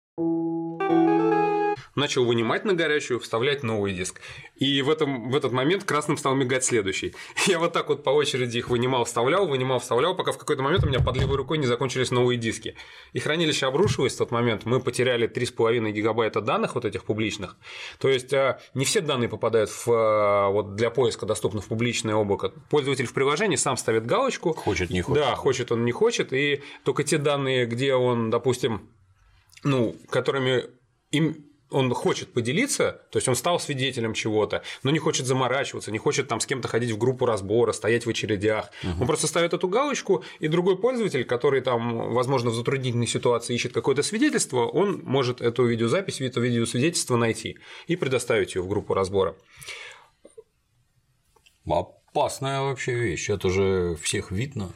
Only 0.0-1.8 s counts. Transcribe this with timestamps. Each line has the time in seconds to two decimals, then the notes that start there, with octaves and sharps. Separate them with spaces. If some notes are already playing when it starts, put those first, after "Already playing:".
0.18 E3
0.80 G4
0.89 E3 F#4
1.07 G#4
1.19 A4
1.31 G#4